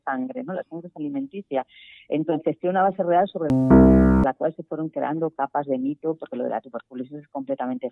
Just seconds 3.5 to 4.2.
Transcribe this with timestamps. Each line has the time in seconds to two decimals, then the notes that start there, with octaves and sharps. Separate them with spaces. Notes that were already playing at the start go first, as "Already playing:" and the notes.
Already playing: C3
3.70 C2